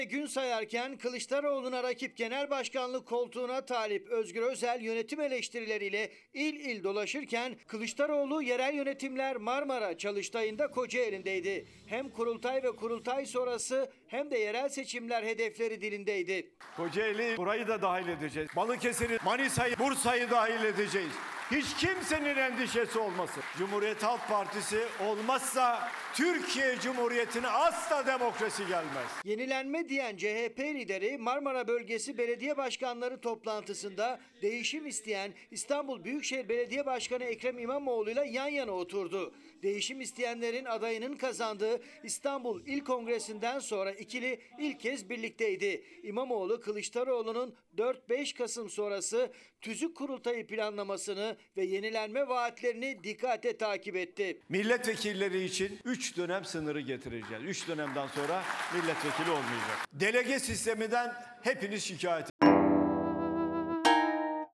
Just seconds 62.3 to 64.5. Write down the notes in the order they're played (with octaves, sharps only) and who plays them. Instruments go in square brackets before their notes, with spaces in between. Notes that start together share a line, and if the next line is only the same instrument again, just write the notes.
[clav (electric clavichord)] E2 G2 [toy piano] D4 B5 [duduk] E4
[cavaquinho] D#4 A#4 G#5 [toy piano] F5 G5